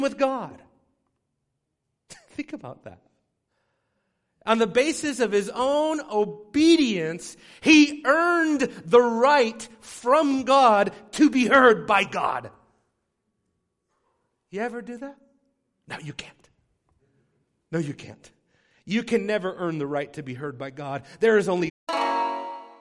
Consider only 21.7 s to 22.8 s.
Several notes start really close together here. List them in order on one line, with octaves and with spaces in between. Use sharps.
E4 C#4 A#3 F#3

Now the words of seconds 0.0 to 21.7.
with God. Think about that. On the basis of his own obedience, he earned the right from God to be heard by God. You ever do that? No, you can't. No, you can't. You can never earn the right to be heard by God. There is only